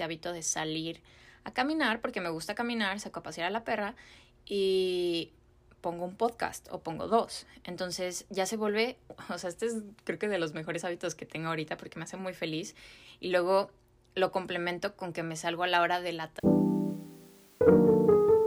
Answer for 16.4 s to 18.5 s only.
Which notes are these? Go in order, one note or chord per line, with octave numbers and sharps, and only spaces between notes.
E3 G3 B3 D4
B4
D#3 F#3 A#3 D4 A#4
A4
G#4
A4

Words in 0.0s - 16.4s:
hábito de salir a caminar porque me gusta caminar, saco a pasear a la perra y pongo un podcast o pongo dos. Entonces ya se vuelve, o sea, este es creo que de los mejores hábitos que tengo ahorita porque me hace muy feliz. Y luego lo complemento con que me salgo a la hora de la,